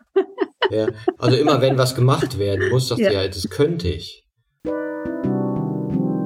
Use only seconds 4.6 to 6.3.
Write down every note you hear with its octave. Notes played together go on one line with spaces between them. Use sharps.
D#4 B4 D5
C4 E4
C3 G3 C4 D4 F#4
D#3
D#3 F3 G3 C4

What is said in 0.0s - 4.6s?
ja, also immer wenn was gemacht werden muss, sagt ja. sie halt, das könnte ich.